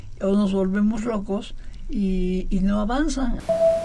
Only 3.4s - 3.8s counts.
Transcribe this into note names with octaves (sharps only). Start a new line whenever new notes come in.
E5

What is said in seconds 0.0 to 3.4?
o nos volvemos locos y, y, no avanzan.